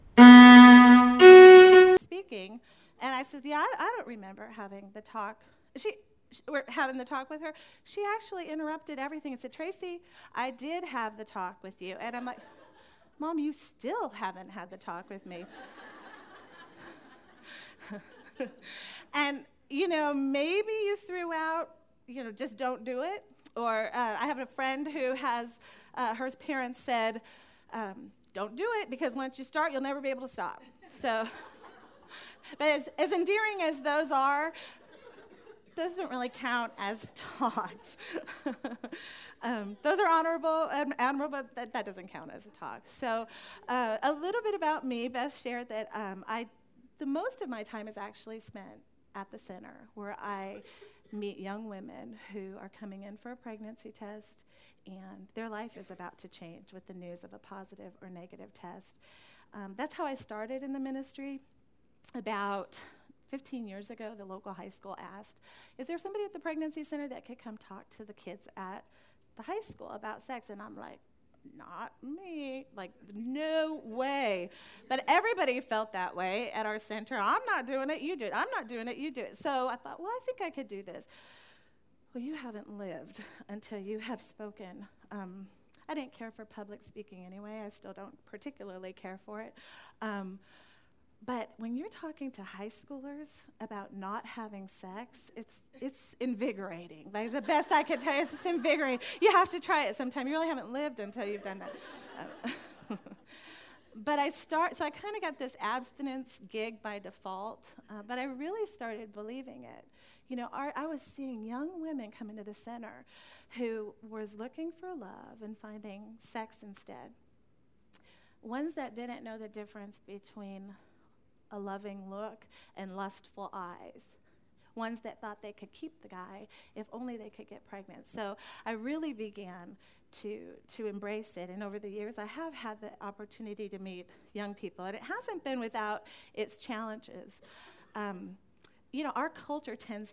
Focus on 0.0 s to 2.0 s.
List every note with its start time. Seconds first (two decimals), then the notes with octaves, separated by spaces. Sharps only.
0.18 B3
1.21 F#4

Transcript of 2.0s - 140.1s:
speaking, and I said, "Yeah, I, I don't remember having the talk." She, we're having the talk with her. She actually interrupted everything and said, "Tracy, I did have the talk with you," and I'm like. Mom, you still haven't had the talk with me. and, you know, maybe you threw out, you know, just don't do it. Or uh, I have a friend who has, uh, her parents said, um, don't do it because once you start, you'll never be able to stop. So, but as, as endearing as those are, those don't really count as talks. um, those are honorable and admirable, but that, that doesn't count as a talk. So, uh, a little bit about me. Beth shared that um, I the most of my time is actually spent at the center where I meet young women who are coming in for a pregnancy test and their life is about to change with the news of a positive or negative test. Um, that's how I started in the ministry. About 15 years ago, the local high school asked, Is there somebody at the pregnancy center that could come talk to the kids at the high school about sex? And I'm like, not me. Like, no way. But everybody felt that way at our center. I'm not doing it, you do it. I'm not doing it, you do it. So I thought, well, I think I could do this. Well, you haven't lived until you have spoken. Um, I didn't care for public speaking anyway. I still don't particularly care for it. Um, but when you're talking to high schoolers about not having sex, it's, it's invigorating. Like the best I can tell you, is it's invigorating. You have to try it sometime. You really haven't lived until you've done that. but I start, so I kind of got this abstinence gig by default, uh, but I really started believing it. You know, our, I was seeing young women come into the center who was looking for love and finding sex instead. Ones that didn't know the difference between a loving look and lustful eyes. Ones that thought they could keep the guy if only they could get pregnant. So I really began to, to embrace it. And over the years, I have had the opportunity to meet young people. And it hasn't been without its challenges. Um, you know, our culture tends